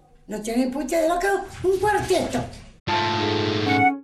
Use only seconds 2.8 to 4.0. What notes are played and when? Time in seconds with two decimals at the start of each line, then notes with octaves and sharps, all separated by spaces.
2.88 G#2 A3 F4 A5
3.17 D#4 G#4 A4
3.66 C#4 F#5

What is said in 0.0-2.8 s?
No tenía ni puta de lo que un cuarteto.